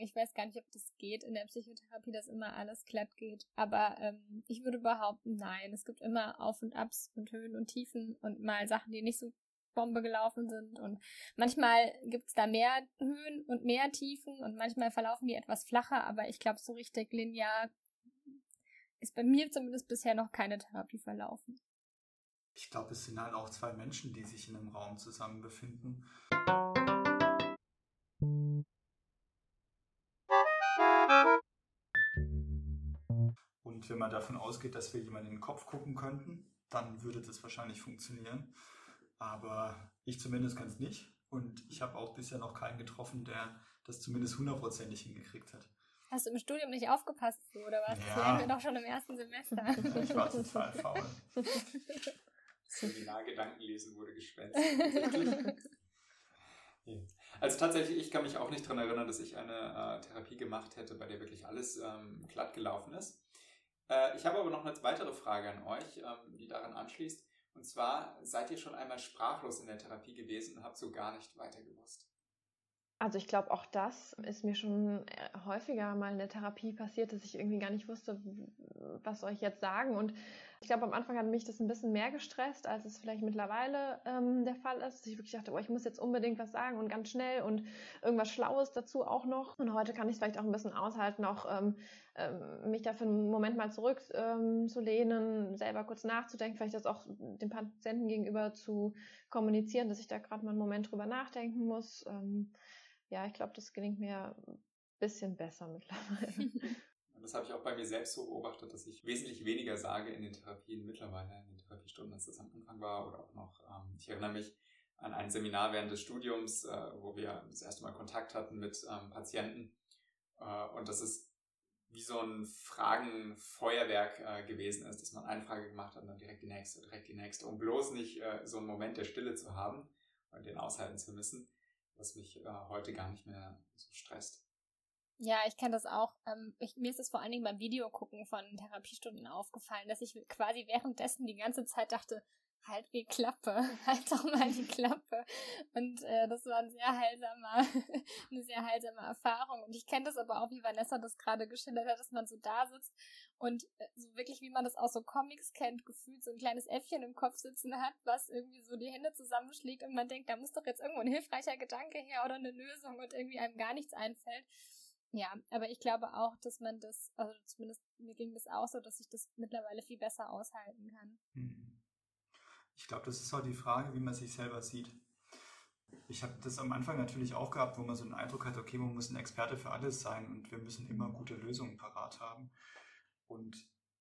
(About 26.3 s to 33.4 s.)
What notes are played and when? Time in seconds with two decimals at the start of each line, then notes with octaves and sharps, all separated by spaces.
26.32 F4
26.47 F#3
26.76 C4
26.87 G3
27.05 D4
27.20 E4
27.40 E5
28.22 D3
30.31 G4 C#5 A5 B5
30.45 D#5
30.61 G5 D#6 F#6
30.79 E4 F#4 G#4 F5
31.09 C#4 G#5 D6 E6 G6
31.24 E4 A#4
31.95 A6
32.17 D2
33.10 A#2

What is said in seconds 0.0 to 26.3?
Ich weiß gar nicht, ob das geht in der Psychotherapie, dass immer alles glatt geht. Aber ähm, ich würde behaupten, nein. Es gibt immer Auf und Abs und Höhen und Tiefen und mal Sachen, die nicht so Bombe gelaufen sind. Und manchmal gibt's da mehr Höhen und mehr Tiefen und manchmal verlaufen die etwas flacher, aber ich glaube, so richtig linear ist bei mir zumindest bisher noch keine Therapie verlaufen. Ich glaube, es sind halt auch zwei Menschen, die sich in einem Raum zusammen befinden.